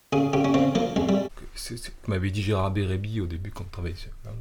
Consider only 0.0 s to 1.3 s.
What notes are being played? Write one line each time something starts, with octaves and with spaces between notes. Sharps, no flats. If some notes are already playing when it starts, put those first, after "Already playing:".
C#3 G#4
C#3 G4
C#4
C#3 C4
F3 A#3
F2 G#3
G3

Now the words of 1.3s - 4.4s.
que, m'avait dit Gérard Bérébi au début quand on travaillait